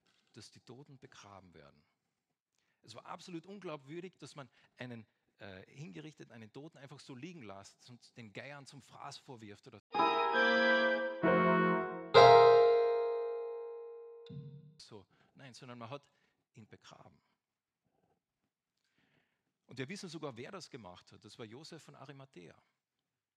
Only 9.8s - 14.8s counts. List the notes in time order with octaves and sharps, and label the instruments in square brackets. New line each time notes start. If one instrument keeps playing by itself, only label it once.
[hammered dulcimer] E4 G#4 [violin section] G4 A#4 D#6
[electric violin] A#3 G6 [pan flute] C5 [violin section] B5 D6 G#6
[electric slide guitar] F3 A3 G#4 [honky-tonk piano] E4 A#4 C5 [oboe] F#4
[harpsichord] G#4 A#4 C5 E5 F5 A#5